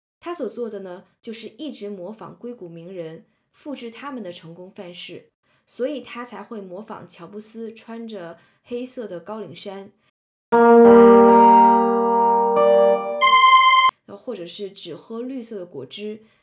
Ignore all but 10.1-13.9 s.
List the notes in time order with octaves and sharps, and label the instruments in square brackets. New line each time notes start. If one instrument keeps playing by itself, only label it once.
[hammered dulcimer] A#3
G3
A#5
D5
[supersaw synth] C6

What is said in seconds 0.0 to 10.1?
他所做的呢，就是一直模仿硅谷名人，复制他们的成功范式。所以他才会模仿乔布斯穿着黑色的高领衫，